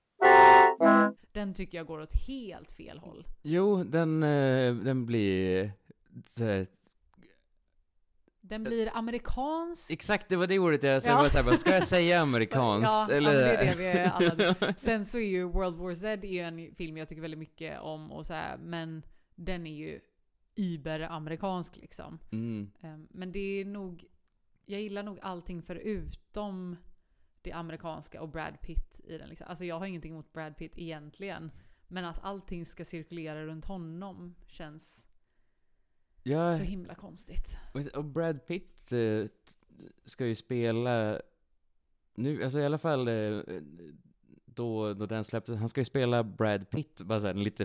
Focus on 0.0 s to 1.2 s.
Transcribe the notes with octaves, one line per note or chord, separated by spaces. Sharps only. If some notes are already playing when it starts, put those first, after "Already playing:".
C4 F#4 G4 A4 E5 A#5
E3 G#3 C4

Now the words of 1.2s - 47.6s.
Den tycker jag går åt helt fel håll. Jo, den, eh, den blir... Den blir amerikansk. Exakt, det var det ordet jag... Jag Ja. här, bara, ska jag säga amerikanskt? Ja, eller? det är det vi alla. Sen så är ju World War Z är ju en film jag tycker väldigt mycket om och så här, men den är ju überamerikansk liksom. Mm. Ehm, Men det är nog, jag gillar nog allting förutom det amerikanska och Brad Pitt i den. Liksom. Alltså jag har ingenting emot Brad Pitt egentligen. Men att allting ska cirkulera runt honom känns Ja, så himla konstigt. och- och Brad Pitt eh, ska ju spela... Nu, alltså i alla fall eh, då, då den släpptes, han ska ju spela Brad Pitt, bara så här, den lite